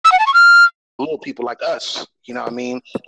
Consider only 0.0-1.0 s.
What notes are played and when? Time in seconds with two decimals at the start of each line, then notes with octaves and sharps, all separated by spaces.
0.05 E6
0.12 F#5
0.19 A5
0.27 C#6
0.34 F6